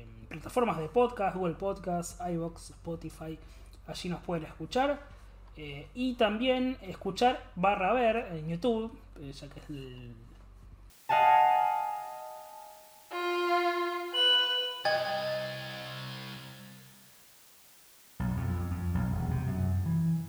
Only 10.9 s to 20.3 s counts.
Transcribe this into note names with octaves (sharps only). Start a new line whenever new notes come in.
D#5 F5 F#5 G#5 A5
F4
B4 F#7
C2 D#5 G5 G#6 A6
B1
F2
F2
B1
E1
C3
F#2
E3